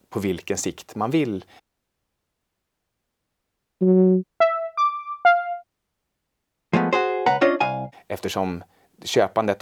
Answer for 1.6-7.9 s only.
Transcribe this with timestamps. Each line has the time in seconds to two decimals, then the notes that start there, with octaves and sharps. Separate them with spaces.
3.81 F#3
4.40 E5
4.77 D6
5.25 F5
6.73 F3 G#3 A3 B3
6.93 F#4 G#4 C5
7.26 C#2 B4 F#5 A#5
7.41 C#4 D4 F4 C#5 D#5
7.60 C2 F5 G#5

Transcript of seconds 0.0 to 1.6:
på vilken sikt man vill